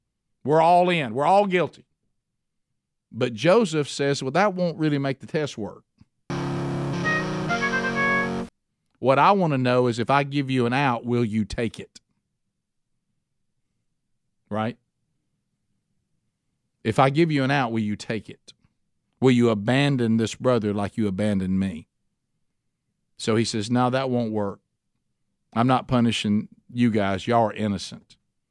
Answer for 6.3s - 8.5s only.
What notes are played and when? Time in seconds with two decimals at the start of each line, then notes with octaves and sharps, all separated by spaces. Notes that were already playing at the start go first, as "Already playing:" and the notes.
Already playing: C#3 F3
6.93 F3
7.04 D#3 F#3 D#5
7.49 F#3 A#3 F5
7.61 C#5
7.72 C5
7.83 C5
7.95 C#5